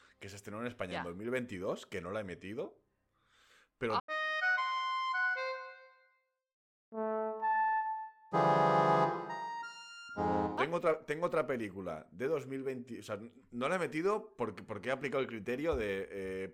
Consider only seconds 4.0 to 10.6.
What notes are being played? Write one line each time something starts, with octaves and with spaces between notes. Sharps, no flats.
D#5
F#5
C6
F#5
C5
A3
A5
D3 E3 F3 G3 G#4
A#5
F6
F2 G#2 G#3